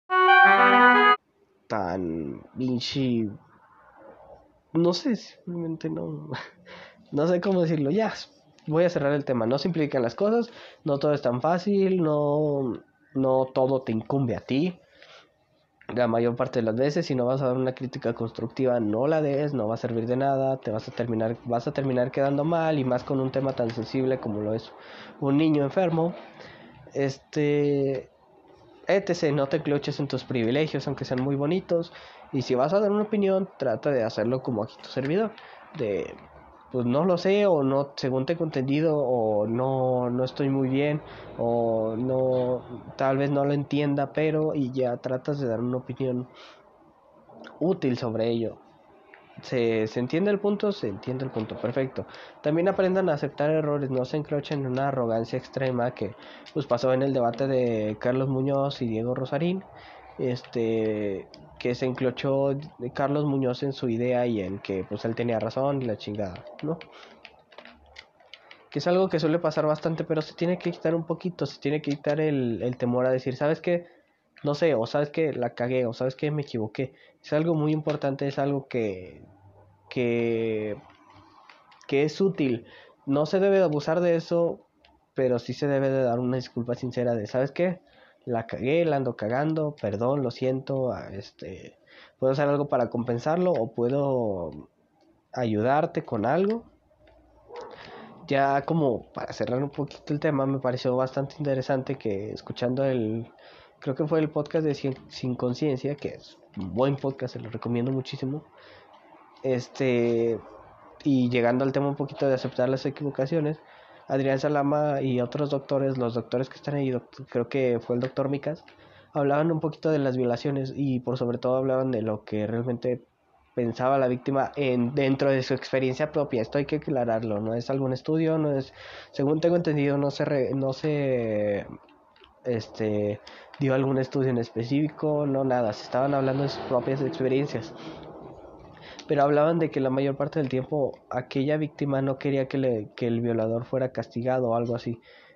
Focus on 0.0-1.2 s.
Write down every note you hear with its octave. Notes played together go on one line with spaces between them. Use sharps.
F#4
G5
G3
B3
B3
G#4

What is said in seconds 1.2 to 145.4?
tan no sé, simplemente no no sé cómo decirlo, ya voy a cerrar el tema, no simplifiquen las cosas, no todo es tan fácil, no no todo te incumbe a ti la mayor parte de las veces si no vas a dar una crítica constructiva no la des no va a servir de nada te vas a terminar vas a terminar quedando mal y más con un tema tan sensible como lo es un niño enfermo. Este etc no te cloches en tus privilegios aunque sean muy bonitos y si vas a dar una opinión trata de hacerlo como aquí tu servidor de pues no lo sé o no según tengo entendido o no no estoy muy bien o no tal vez no lo entienda pero y ya tratas de dar una opinión útil sobre ello. Se, se entiende el punto se entiende el punto perfecto. También aprendan a aceptar errores no se encrochen en una arrogancia extrema que pues pasó en el debate de Carlos Muñoz y Diego Rosarín este que se enclochó Carlos Muñoz en su idea y en que pues él tenía razón y la chingada, ¿no? Que es algo que suele pasar bastante, pero se tiene que quitar un poquito, se tiene que quitar el, el temor a decir, ¿sabes qué? no sé, o sabes que la cagué, o sabes que me equivoqué. Es algo muy importante, es algo que, que, que es útil. No se debe de abusar de eso, pero sí se debe de dar una disculpa sincera de, ¿sabes qué? La cagué, la ando cagando, perdón, lo siento, este, puedo hacer algo para compensarlo o puedo ayudarte con algo. Ya como para cerrar un poquito el tema, me pareció bastante interesante que escuchando el, creo que fue el podcast de Sin Conciencia, que es un buen podcast, se lo recomiendo muchísimo. Este, y llegando al tema un poquito de aceptar las equivocaciones, Adrián Salama y otros doctores, los doctores que están ahí, creo que fue el doctor Micas, hablaban un poquito de las violaciones y por sobre todo hablaban de lo que realmente pensaba la víctima en dentro de su experiencia propia. Esto hay que aclararlo, no es algún estudio, no es, según tengo entendido, no se no se este dio algún estudio en específico, no nada, se estaban hablando de sus propias experiencias. Pero hablaban de que la mayor parte del tiempo aquella víctima no quería que, le, que el violador fuera castigado o algo así.